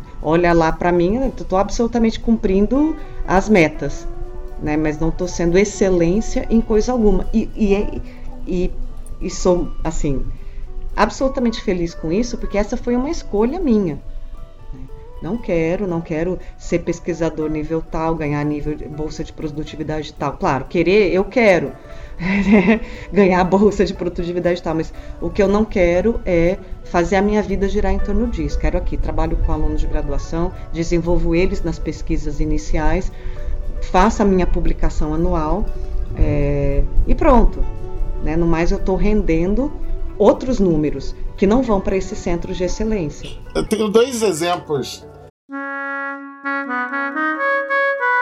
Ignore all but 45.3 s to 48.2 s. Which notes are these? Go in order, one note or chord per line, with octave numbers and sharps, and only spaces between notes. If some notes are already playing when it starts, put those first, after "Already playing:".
C#4
C#4
B3
C#4
D#4
C#5
C#5
B4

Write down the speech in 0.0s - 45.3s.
Olha lá para mim, eu estou absolutamente cumprindo as metas, né? mas não estou sendo excelência em coisa alguma. E, e, é, e, e sou, assim, absolutamente feliz com isso, porque essa foi uma escolha minha. Não quero, não quero ser pesquisador nível tal, ganhar nível bolsa de produtividade tal. Claro, querer, eu quero ganhar bolsa de produtividade tal, mas o que eu não quero é fazer a minha vida girar em torno disso. Quero aqui, trabalho com alunos de graduação, desenvolvo eles nas pesquisas iniciais, faço a minha publicação anual é, e pronto. Né? No mais, eu estou rendendo outros números que não vão para esses centros de excelência. Eu tenho dois exemplos